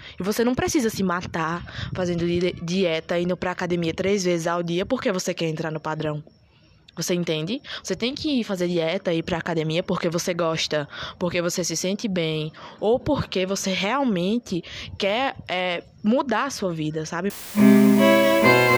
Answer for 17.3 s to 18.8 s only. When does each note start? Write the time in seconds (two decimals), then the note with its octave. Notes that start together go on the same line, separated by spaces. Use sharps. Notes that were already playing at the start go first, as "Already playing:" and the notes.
17.54 C3 G#3
17.97 E4 C#5
18.41 B2 C5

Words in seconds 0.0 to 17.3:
E você não precisa se matar fazendo dieta, indo pra academia três vezes ao dia porque você quer entrar no padrão. Você entende? Você tem que fazer dieta e ir pra academia porque você gosta, porque você se sente bem, ou porque você realmente quer é, mudar a sua vida, sabe?